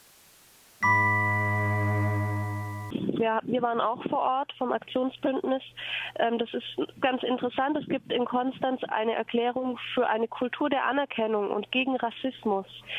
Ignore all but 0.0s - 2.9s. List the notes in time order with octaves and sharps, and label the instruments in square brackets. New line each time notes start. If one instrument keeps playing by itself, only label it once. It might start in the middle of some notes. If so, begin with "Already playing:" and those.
[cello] G#2 [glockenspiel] B5 D6 B6